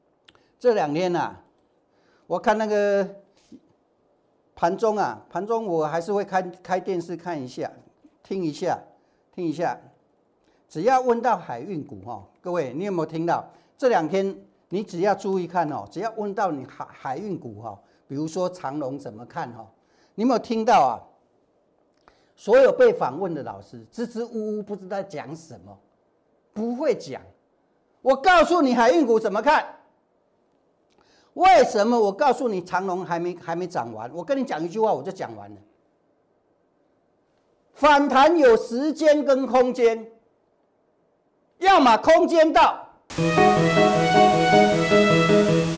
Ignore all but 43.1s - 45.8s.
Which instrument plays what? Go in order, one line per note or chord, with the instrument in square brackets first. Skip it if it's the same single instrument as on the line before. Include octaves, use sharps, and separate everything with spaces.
[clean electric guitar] E3 [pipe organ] D#5
[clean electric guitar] G#3 D#4 F#4
[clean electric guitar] E3 [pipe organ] E5
[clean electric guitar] G#3 D#4 F#4
[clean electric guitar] E3 [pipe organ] F#5
[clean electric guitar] G#3 D#4 F#4
[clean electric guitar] E3 [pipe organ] F#5
[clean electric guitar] G#3 D#4
[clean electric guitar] E3 [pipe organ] E5
[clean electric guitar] G#3 D#4
E3
G#3 D#4
E3